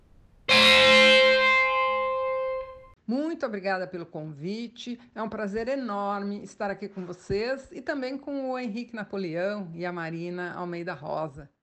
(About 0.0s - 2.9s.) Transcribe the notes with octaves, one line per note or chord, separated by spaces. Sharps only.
C5 G#5